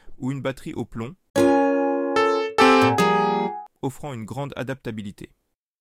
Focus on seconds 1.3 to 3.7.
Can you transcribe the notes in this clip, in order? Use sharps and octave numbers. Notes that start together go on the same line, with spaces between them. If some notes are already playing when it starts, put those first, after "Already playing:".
C#4 F4 A#4 C#5 G#5
A4
C4 G4 A4 F#5 G#5
A#2
F3 G3 A#3 G#4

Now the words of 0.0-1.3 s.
ou une batterie au plomb,